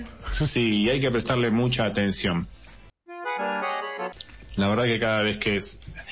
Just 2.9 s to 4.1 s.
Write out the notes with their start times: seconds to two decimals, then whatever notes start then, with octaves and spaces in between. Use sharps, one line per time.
3.08 F4
3.25 G#4 B4 F#5
3.39 G3 A#3 D4 G#5 F6
3.61 G4 G#4 C#5 D#5 F#5
3.81 G#4 C#5 B5
3.98 F#3 B3 F4 A4 C#5